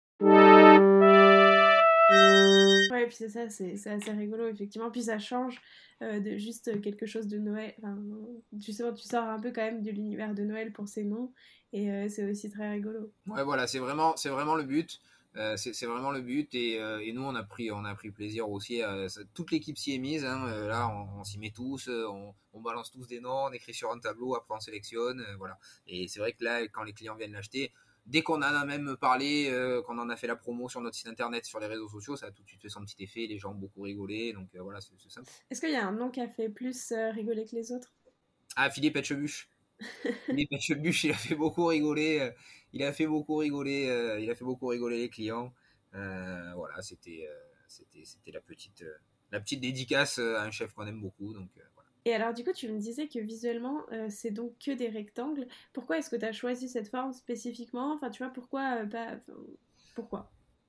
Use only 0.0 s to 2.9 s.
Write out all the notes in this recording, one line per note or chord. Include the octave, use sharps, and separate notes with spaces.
G3 D#4 A4
D5 E5
G3 G6 A#6